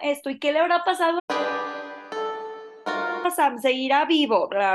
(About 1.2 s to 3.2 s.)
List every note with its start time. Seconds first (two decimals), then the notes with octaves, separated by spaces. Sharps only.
1.30 D4 G4 G#4 B4
2.12 A4
2.86 F4 F#4 A#4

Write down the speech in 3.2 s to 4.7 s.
a Sam, seguirá vivo, bla,